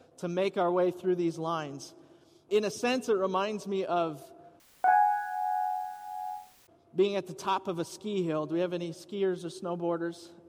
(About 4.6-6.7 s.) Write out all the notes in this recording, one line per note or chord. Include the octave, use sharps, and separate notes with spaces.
F#5 G#5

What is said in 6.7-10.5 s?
being at the top of a ski hill. Do we have any skiers or snowboarders